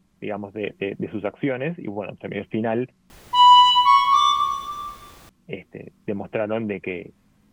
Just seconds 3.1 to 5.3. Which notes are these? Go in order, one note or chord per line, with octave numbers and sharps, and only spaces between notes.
B5
C#6
D6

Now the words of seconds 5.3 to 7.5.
este, demostraron de que